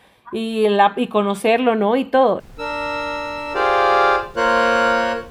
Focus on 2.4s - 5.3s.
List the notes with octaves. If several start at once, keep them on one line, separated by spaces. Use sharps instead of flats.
D4 A#4 E6
F4 G4 G#4 C5 D5 F5
A#3 F4 A#4 C5 C#5 F#6